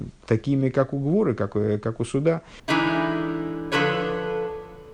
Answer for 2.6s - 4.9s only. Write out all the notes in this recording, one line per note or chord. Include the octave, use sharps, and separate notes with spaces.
D3 E3 G#3 D#4 E4
D3 F3 F#4 A4 B4 C#5